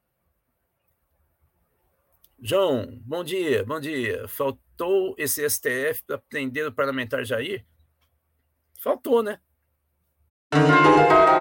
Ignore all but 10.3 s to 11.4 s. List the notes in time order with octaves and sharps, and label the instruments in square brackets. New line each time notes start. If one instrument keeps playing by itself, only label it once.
[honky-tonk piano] D3 D#3 [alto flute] C#4
[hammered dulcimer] F4 C5
[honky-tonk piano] D#4 G4 G#4 [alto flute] B4
[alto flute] A#4 [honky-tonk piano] F5
[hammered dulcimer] D#4 [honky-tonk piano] F#4 [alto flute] E5
[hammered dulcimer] F3 [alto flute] G5